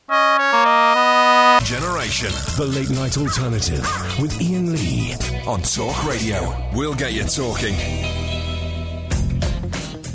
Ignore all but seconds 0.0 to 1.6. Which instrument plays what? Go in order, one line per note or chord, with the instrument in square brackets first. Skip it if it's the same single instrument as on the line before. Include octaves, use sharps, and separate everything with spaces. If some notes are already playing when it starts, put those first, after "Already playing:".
[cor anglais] C#4 [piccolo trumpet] D#5
[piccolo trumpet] C#5
[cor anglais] A#3
[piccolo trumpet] D#5
[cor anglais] B3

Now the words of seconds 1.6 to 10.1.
generation. The Late Night Alternative with Iain Lee. On Talk Radio. We'll get you talking.